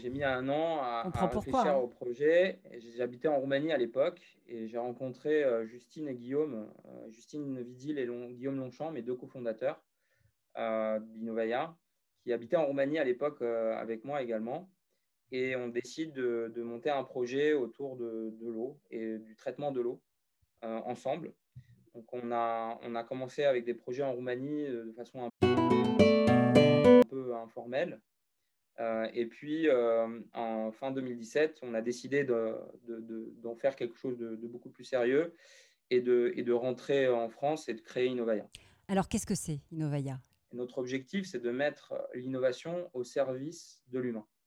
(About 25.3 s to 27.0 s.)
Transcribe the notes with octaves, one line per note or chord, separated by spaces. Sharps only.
B2 F#4
E4
A3 F#4
A4
A3 D5
B2
D3 D5
B3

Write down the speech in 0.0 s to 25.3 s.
j'ai mis un an à, réfléchir hein. au projet. J'habitais en Roumanie à l'époque, et j'ai rencontré euh, Justine et Guillaume, Justine Vidil et Guillaume Longchamp, mes deux cofondateurs d'Innovaya, qui habitaient en Roumanie à l'époque avec moi également. Et on décide de, monter un projet autour de l'eau et du traitement de l'eau ensemble. Donc on a, on a commencé avec des projets en Roumanie euh, de façon un